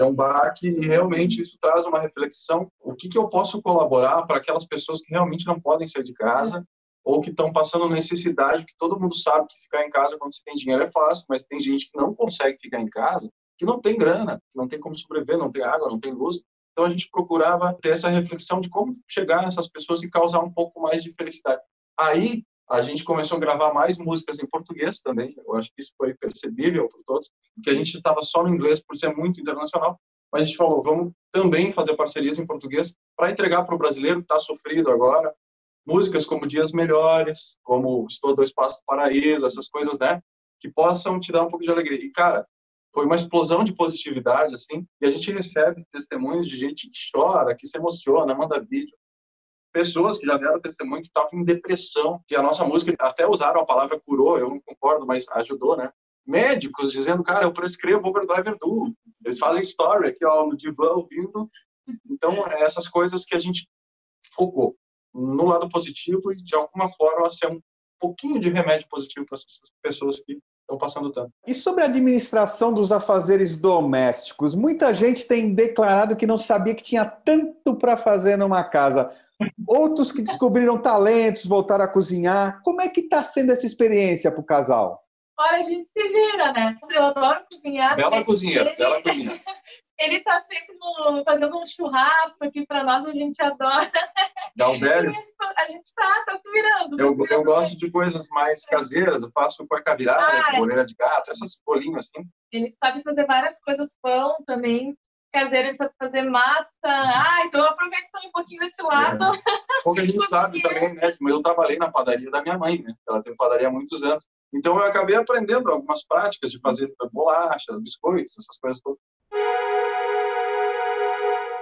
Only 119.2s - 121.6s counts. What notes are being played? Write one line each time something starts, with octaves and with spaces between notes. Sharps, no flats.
G#4 A#4 B4 F#5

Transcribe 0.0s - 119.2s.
É um baque e realmente isso traz uma reflexão. O que, que eu posso colaborar para aquelas pessoas que realmente não podem sair de casa ou que estão passando necessidade, que todo mundo sabe que ficar em casa quando você tem dinheiro é fácil, mas tem gente que não consegue ficar em casa, que não tem grana, não tem como sobreviver, não tem água, não tem luz. Então a gente procurava ter essa reflexão de como chegar nessas pessoas e causar um pouco mais de felicidade. Aí a gente começou a gravar mais músicas em português também. Eu acho que isso foi percebível para todos, porque a gente estava só no inglês por ser muito internacional. Mas a gente falou, vamos também fazer parcerias em português para entregar para o brasileiro que está sofrido agora. Músicas como Dias Melhores, como Estou Dois Passos do Paraíso, essas coisas, né? Que possam te dar um pouco de alegria. E, cara, foi uma explosão de positividade, assim, e a gente recebe testemunhos de gente que chora, que se emociona, manda vídeo pessoas que já deram testemunho que estavam em depressão, que a nossa música até usaram a palavra curou, eu não concordo, mas ajudou, né? Médicos dizendo, cara, eu prescrevo Overdrive Duo. Eles fazem story aqui, ó, no divã ouvindo. Então, é essas coisas que a gente focou no lado positivo e, de alguma forma, ser um pouquinho de remédio positivo para essas pessoas que estão passando tanto. E sobre a administração dos afazeres domésticos? Muita gente tem declarado que não sabia que tinha tanto para fazer numa casa. Outros que descobriram talentos, voltaram a cozinhar. Como é que está sendo essa experiência para o casal? Olha, a gente se vira, né? Eu adoro cozinhar. Bela cozinheira, bela cozinha. Ele está sempre no... fazendo um churrasco aqui para nós, a gente adora. Dá um velho? A gente está tá se virando. Tá eu, eu gosto de coisas mais caseiras, eu faço cueca virada, ah, com orelha de gato, essas bolinhas assim. Ele sabe fazer várias coisas, pão também caseiro, ele sabe fazer massa. Ah, então aproveita também um pouquinho desse lado. É. Pouco a gente sabe também, né? Mas eu trabalhei na padaria da minha mãe, né? Ela teve padaria há muitos anos. Então eu acabei aprendendo algumas práticas de fazer bolacha, biscoitos, essas coisas todas.